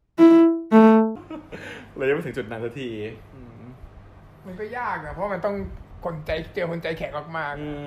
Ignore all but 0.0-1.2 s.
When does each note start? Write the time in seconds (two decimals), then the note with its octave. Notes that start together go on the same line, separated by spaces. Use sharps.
0.19 E4
0.72 A3